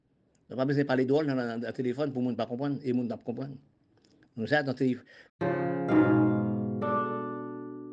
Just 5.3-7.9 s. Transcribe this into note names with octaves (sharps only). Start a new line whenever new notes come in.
C#3 F3
G#2 B2 F5
D4 A4